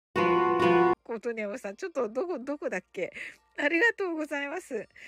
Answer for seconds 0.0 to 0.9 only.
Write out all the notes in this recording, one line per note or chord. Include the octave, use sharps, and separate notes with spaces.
F3 B3 F#4
F3 B3 F#4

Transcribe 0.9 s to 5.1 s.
コトニャムさん。ちょっとどこ、どこだっけ？ありがとうございます。